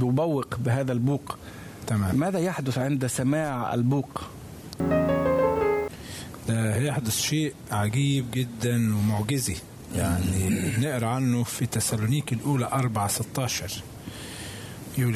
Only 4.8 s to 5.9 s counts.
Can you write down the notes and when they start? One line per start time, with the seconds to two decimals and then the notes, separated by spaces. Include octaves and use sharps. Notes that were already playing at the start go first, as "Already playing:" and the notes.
Already playing: E2 C#3 F#3
4.91 D#5
5.09 C#5
5.25 C5
5.38 C5
5.43 A4
5.56 A4
5.61 G#4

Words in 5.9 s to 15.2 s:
ده هيحدث شيء عجيب جدا ومعجزي. يعني نقرأ عنه في تسالونيك الأولى 4 16 يقول